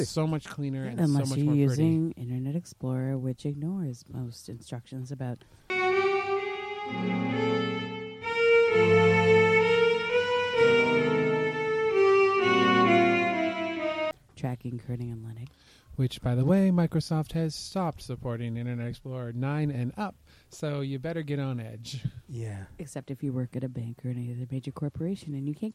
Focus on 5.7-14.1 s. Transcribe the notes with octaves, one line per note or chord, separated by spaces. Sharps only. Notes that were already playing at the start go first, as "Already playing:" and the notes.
Already playing: F#4
G4
G#4
A#2 F#3 A3 C4
A4
A#4
G#2 F3 A3 A4
A#4
B4
C3 D#3 G#3 B3 A#4
A4
G4
A#2 G3 C4 F#4
F4
E4
D#4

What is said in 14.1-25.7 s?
tracking, kerning, and leading. pretty. Which, by the way, Microsoft has stopped supporting Internet Explorer 9 and up, so you better get on Edge. yeah. Except if you work at a bank or any other major corporation and you can't